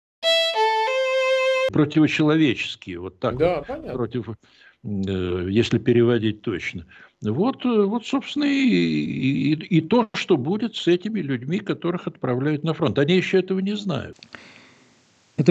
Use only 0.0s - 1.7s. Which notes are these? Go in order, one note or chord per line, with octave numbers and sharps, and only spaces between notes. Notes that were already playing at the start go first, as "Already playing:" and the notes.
E5
A4
C5